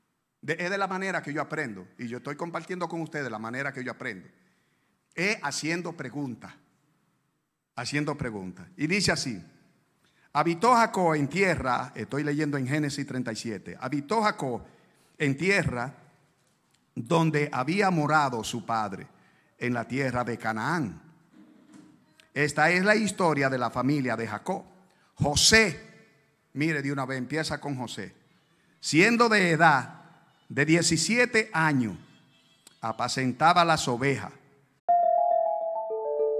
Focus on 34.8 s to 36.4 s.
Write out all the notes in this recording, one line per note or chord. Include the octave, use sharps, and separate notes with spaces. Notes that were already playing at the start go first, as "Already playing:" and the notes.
F5
E5
G#5
E5
G#5
E5
A5
A4
D5
A4